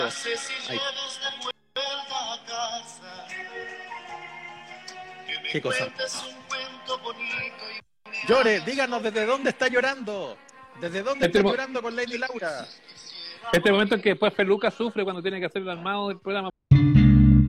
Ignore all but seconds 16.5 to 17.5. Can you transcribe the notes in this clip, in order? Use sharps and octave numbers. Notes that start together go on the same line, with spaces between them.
C#3 D4
C2 G#3 A#3 D4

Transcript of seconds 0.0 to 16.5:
Ahí. ¿Qué cosa? cuentes un cuento bonito y Llore, díganos desde dónde está llorando. ¿Desde dónde Este está llorando con Lady Laura? Este momento en que después Feluca sufre cuando tiene que hacer el armado del programa